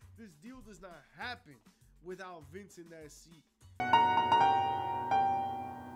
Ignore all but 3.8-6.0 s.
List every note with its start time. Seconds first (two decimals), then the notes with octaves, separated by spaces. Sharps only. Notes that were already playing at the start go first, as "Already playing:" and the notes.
Already playing: B2 F#5
3.93 A#5
4.17 A#5
4.32 A#5
4.41 G5
5.11 G5